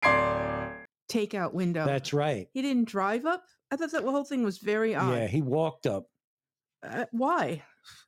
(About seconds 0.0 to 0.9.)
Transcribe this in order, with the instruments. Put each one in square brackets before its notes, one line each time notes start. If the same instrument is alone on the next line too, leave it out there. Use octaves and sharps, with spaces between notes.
[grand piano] D1 D5 C6 G#6 C7 D7